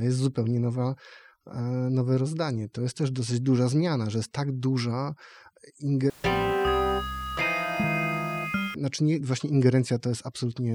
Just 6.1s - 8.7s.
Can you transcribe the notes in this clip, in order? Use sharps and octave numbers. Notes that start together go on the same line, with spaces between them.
A1 F3 G3 B3 C4
C2 D#6 G#6
E3 F3 D#4 D#6 C7 D#7
D#3 G#3
G3 F6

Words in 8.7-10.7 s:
znaczy nie, właśnie ingerencja to jest absolutnie